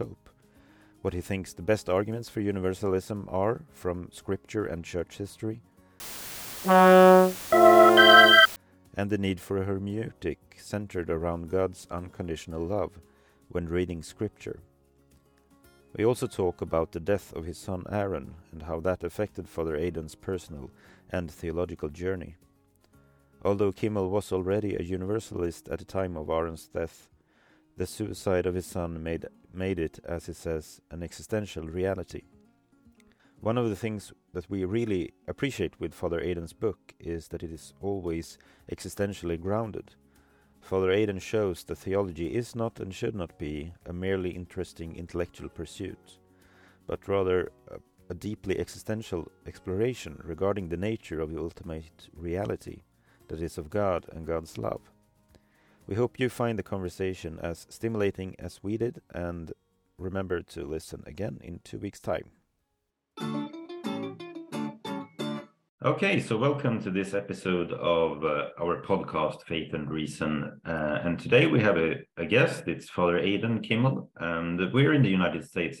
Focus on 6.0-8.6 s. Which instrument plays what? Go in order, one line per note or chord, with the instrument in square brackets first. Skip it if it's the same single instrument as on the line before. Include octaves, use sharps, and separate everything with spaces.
[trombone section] F#3
[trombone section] A2 F4 [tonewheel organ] E5
[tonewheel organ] E5 G6